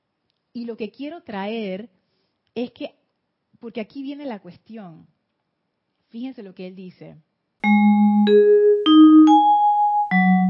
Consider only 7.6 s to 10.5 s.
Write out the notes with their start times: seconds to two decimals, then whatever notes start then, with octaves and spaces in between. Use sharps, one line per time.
7.64 G#3
8.27 G#4
8.86 D#4
9.27 G#5
10.11 F#3